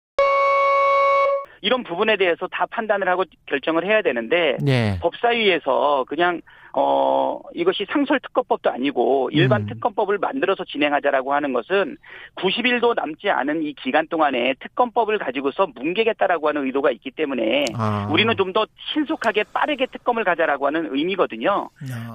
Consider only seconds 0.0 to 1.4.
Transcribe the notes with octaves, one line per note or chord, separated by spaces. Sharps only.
C#5